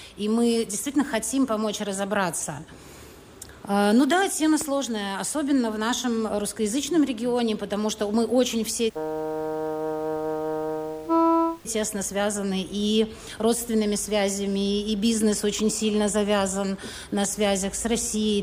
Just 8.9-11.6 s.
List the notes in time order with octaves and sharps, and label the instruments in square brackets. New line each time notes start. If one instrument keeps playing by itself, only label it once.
[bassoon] D#3
[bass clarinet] E4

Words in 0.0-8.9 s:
и мы действительно хотим помочь разобраться. А, ну да, тема сложная, особенно в нашем русскоязычном регионе, потому что мы очень все